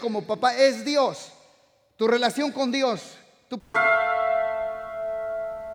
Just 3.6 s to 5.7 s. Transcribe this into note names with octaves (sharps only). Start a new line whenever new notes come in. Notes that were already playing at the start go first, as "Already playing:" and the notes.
A3 E5 F5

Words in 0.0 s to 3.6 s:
como papá? Es Dios. Tu relación con Dios, tu